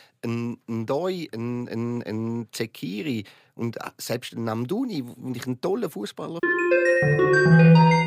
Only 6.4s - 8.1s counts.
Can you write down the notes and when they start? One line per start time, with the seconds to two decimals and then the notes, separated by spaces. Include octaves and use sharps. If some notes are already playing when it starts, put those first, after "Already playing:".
6.43 F4
6.59 D#7
6.71 C5
6.85 A#6
7.02 D3
7.19 F#4
7.33 G6
7.45 E3
7.59 B4
7.75 A#5
7.91 C7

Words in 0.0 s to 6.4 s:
ein, Doi, ein, ein, ein Zekiri und selbst ein Namduni, den ich einen tollen Fußballer